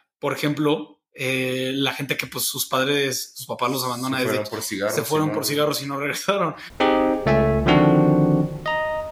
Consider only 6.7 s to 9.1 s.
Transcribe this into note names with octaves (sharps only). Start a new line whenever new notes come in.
C4 D#4 G4 G#4
C#2 A3 E5 G#5
D3 D#3 F3 C4 D4 F#4
D#5 A#5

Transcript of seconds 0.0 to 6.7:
Por ejemplo, eh, la gente que pues sus padres, sus papás los abandonan se desde fueron por cigarros, se fueron por cigarros y no regresaron.